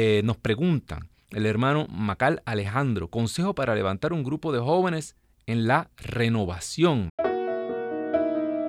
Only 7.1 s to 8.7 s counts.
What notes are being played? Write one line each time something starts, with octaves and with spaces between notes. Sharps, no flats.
E4
A#3 F#4
E5
A#3
D#4
D#4 E4
D#4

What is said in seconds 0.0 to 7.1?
nos preguntan, el hermano Macal Alejandro, consejo para levantar un grupo de jóvenes en la renovación.